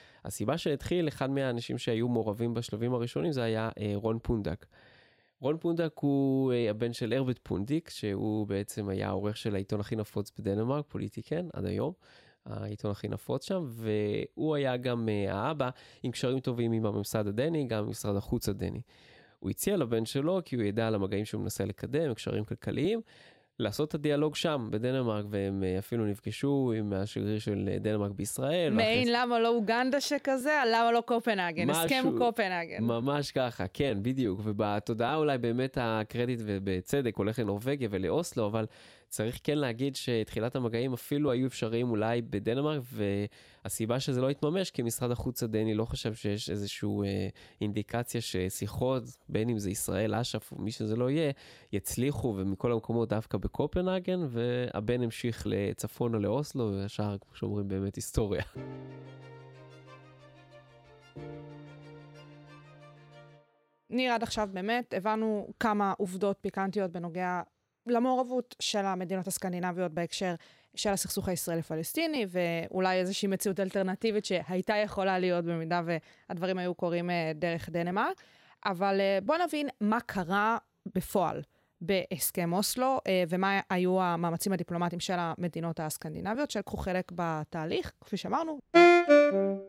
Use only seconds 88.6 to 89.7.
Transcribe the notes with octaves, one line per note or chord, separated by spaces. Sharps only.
F4
D4
G3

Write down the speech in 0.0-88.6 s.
הסיבה שהתחיל, אחד מהאנשים שהיו מעורבים בשלבים הראשונים זה היה אה, רון פונדק. רון פונדק הוא הבן של הרברט פונדיק, שהוא בעצם היה העורך של העיתון הכי נפוץ בדנמרק, פוליטיקן, עד היום. העיתון הכי נפוץ שם, והוא היה גם אה, האבא עם קשרים טובים עם הממסד הדני, גם עם משרד החוץ הדני. הוא הציע לבן שלו כי הוא ידע על המגעים שהוא מנסה לקדם, קשרים כלכליים, לעשות את הדיאלוג שם בדנמרק והם אה, אפילו נפגשו עם השגריר של אה, דנמרק בישראל. מעין ואחרי... למה לא אוגנדה שכזה, למה לא קופנהגן, משהו, הסכם קופנהגן. ממש ככה, כן, בדיוק, ובתודעה אולי באמת הקרדיט ובצדק הולך לנורבגיה ולאוסלו, אבל צריך כן להגיד שתחילת המגעים אפילו היו אפשריים אולי בדנמרק, והסיבה שזה לא התממש, כי משרד החוץ הדני לא חשב שיש איזושהי אה, אינדיקציה ששיחות, בין אם זה ישראל, אש"ף או מי שזה לא יהיה, יצליחו, ומכל המקומות דווקא בקופנהגן, והבן המשיך לצפונה לאוסלו, והשאר, כמו שאומרים, באמת היסטוריה. ניר, עד עכשיו באמת הבנו כמה עובדות פיקנטיות בנוגע למעורבות של המדינות הסקנדינביות בהקשר של הסכסוך הישראלי-פלסטיני, ואולי איזושהי מציאות אלטרנטיבית שהייתה יכולה להיות במידה והדברים היו קורים אה, דרך דנמרק. אבל אה, בואו נבין מה קרה בפועל בהסכם אוסלו, אה, ומה היו המאמצים הדיפלומטיים של המדינות הסקנדינביות שלקחו חלק בתהליך, כפי שאמרנו,